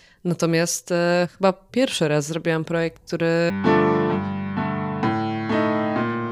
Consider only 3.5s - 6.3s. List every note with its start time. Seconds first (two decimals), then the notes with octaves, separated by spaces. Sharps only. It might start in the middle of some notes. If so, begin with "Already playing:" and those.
Already playing: G2
3.64 D3 F3 A3 D4
4.10 G2
4.57 D3 A3
5.03 A2
5.49 A3 D#4
5.96 A#2